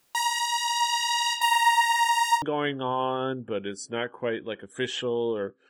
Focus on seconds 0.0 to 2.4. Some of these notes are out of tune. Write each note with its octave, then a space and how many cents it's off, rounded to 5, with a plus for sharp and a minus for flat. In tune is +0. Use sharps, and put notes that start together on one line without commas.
A#5 +30
A#5 +10